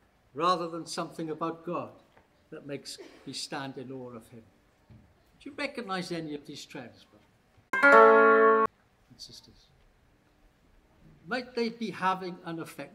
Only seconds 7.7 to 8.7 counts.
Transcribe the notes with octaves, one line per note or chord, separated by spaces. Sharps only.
C5
C#4
A3